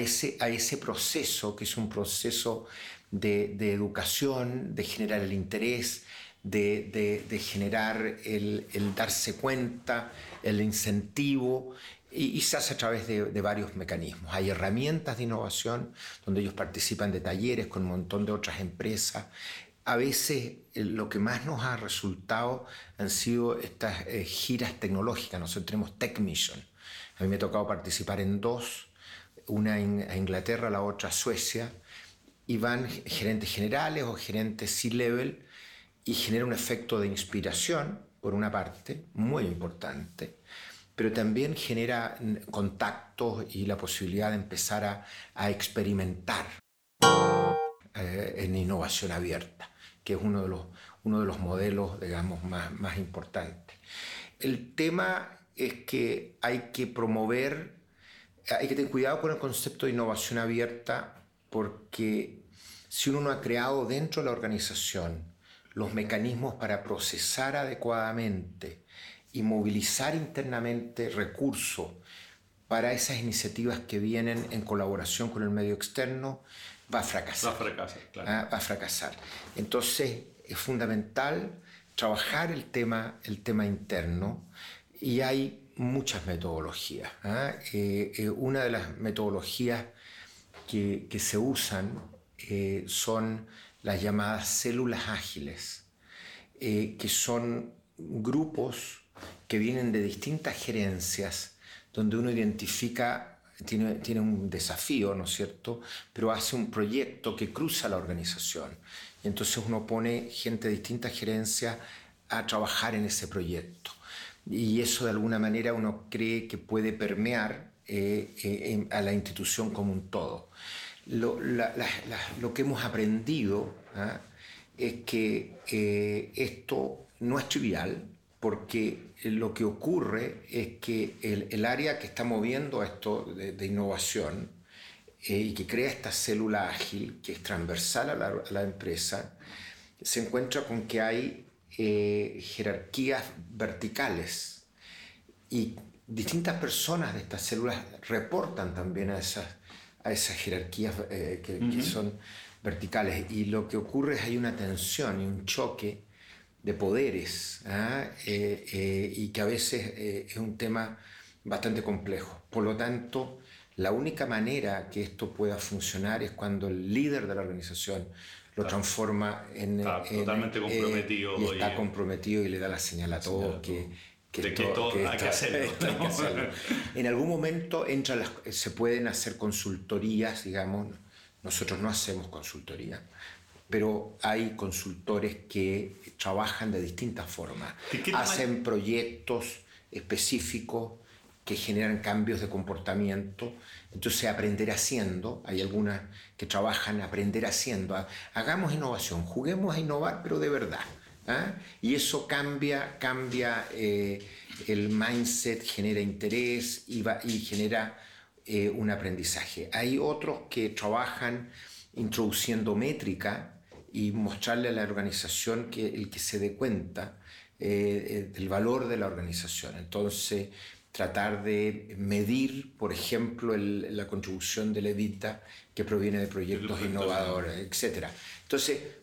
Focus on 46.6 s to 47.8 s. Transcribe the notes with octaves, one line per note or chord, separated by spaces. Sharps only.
G2 D3 F3 A#4 G5 B5 C#6 F6